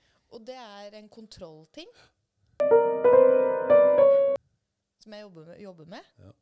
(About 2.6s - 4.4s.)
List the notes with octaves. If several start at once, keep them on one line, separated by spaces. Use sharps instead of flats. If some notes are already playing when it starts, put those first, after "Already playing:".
Already playing: D5 D#5
A#4
B4
C5
D5
C#5